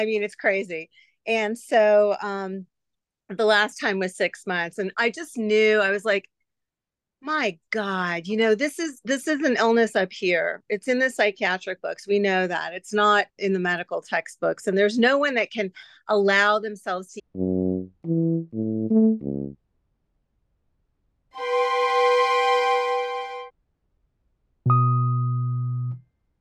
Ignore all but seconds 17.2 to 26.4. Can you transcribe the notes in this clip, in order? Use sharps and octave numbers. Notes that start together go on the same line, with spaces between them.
F#2
E3
A2
A3
C#2
B4 G5 C6
B2 D#6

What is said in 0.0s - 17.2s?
mean it's crazy and so um, the last time was six months and i just knew i was like my God, you know, this is this is an illness up here. It's in the psychiatric books. We know that. It's not in the medical textbooks. And there's no one that can allow themselves to